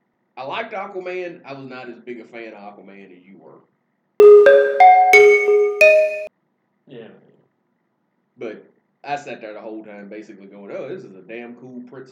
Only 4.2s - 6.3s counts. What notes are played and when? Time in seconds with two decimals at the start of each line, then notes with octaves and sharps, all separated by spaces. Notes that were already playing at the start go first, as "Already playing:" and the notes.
Already playing: G#4
4.46 C#5
4.80 F#5
5.13 G#4 C#7
5.48 G#4
5.81 D#5 D#7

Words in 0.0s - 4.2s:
I liked Aquaman. I was not as big a fan of Aquaman as you were,